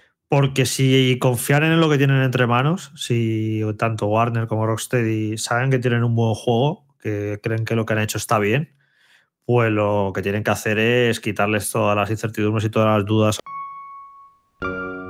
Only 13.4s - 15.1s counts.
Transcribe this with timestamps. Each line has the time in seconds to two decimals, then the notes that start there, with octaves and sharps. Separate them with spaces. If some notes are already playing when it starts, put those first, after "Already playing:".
13.46 C#6
14.62 F#2 D6 F6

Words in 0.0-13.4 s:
porque si confiar en lo que tienen entre manos, si tanto Warner como Rocksteady saben que tienen un buen juego, que creen que lo que han hecho está bien, pues lo que tienen que hacer es quitarles todas las incertidumbres y todas las dudas